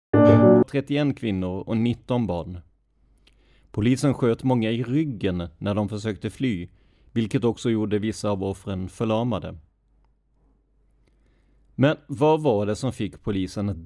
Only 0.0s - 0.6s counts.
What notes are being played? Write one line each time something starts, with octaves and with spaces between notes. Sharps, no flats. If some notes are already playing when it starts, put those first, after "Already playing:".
A#2 D4
A#2
F#3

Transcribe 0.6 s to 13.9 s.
31 kvinnor och 19 barn. Polisen sköt många i ryggen när de försökte fly, vilket också gjorde vissa av offren förlamade. Men vad var det som fick polisen att